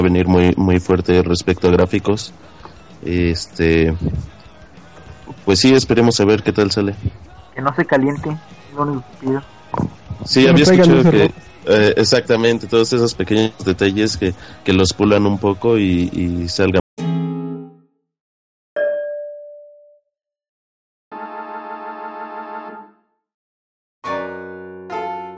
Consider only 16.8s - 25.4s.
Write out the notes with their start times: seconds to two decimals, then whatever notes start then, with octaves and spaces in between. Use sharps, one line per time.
16.98 E3 C4 C#4 G#4 A4
18.76 D5
21.12 G#3 A3 D#4 F4 A4
24.04 F#2 B4 D5 D#5 C#6
24.90 F4 A4